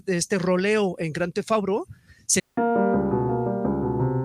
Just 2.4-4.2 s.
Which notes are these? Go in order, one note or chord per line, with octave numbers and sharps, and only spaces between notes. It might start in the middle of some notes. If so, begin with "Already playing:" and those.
A#3
G3
C#2
B2
A#3
G3
C#2
B2
C3